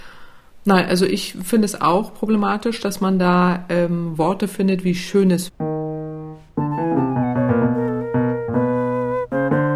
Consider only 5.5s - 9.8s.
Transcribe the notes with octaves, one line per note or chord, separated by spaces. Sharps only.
D#3
D3 A5
A5
E3
G#5
C#3
C3 A5
G#5
B2
F#5
B2 C#5
A#2 B4
B2
A#4
A4
A#4
B2
A#2
B2 B4
C#3 C5
D3 C5